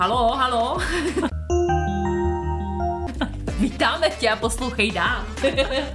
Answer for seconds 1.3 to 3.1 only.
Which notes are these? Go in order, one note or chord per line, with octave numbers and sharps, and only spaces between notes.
D#2
D#2 F4
D#3 G5
G3
D#2 A#5
D#2
D#3
G3
D#2 F5